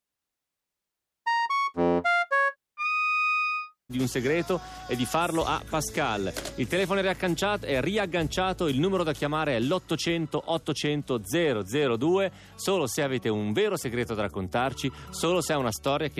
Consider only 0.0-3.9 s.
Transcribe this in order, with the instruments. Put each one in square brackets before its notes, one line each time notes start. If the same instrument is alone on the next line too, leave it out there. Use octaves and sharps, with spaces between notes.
[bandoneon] A#5
C#6
F2
F5
C#5
[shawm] D#6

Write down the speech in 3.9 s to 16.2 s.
di un segreto e di farlo a Pascal. Il telefono è è riagganciato il numero da chiamare è l'800 800 002, solo se avete un vero segreto da raccontarci, solo se è una storia che